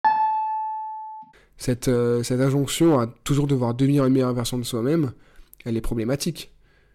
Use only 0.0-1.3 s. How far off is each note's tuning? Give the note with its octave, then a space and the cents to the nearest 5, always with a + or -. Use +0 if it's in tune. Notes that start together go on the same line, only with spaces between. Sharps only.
A5 -20